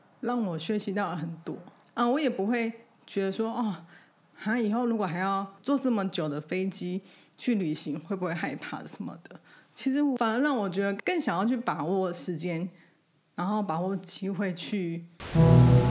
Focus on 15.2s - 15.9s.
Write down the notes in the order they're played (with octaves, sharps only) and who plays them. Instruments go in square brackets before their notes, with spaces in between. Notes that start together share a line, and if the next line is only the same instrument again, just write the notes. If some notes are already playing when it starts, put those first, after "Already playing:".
[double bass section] C2 B2 E3